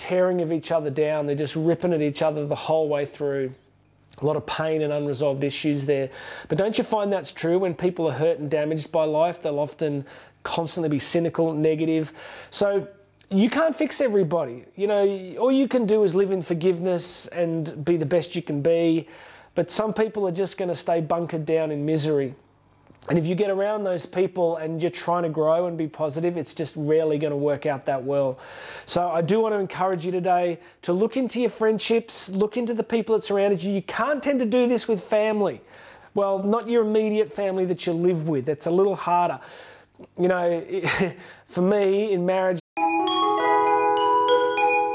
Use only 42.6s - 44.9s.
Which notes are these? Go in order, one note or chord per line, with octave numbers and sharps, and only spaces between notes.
E4 G#5
F#4
C#6
G#4
B4 E5
G#4
G#5
B5
B4
G#5